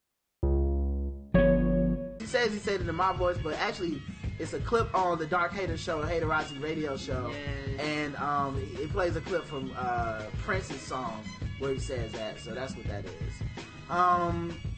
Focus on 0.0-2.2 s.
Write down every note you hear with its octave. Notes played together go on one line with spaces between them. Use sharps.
C#2
G1 F3 B3 C#5